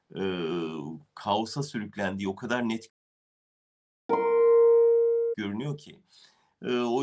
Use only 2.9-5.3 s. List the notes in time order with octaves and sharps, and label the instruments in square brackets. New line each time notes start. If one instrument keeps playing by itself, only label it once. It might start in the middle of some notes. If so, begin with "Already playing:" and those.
[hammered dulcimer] A#4 C6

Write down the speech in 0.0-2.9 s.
e, kaosa sürüklendiği o kadar net